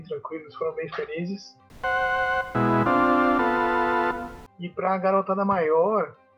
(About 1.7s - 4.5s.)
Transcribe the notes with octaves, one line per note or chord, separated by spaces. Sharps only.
C5 F#5
B2 G#3 E4
C4 D4 F4
B3 F4 A4